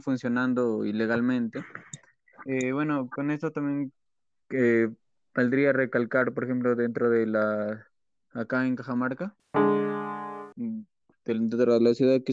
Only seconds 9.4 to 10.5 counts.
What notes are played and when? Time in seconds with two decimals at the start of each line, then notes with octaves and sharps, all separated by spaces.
9.54 D3 G#3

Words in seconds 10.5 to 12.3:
mm, dentro de la ciudad que